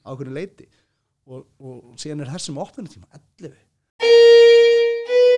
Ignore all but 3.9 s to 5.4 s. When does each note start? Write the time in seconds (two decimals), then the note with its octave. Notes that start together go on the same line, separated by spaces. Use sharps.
4.01 A#4
5.07 B4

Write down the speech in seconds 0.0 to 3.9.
á hvernig leiti og, og síðan er þessum opnunatíma 11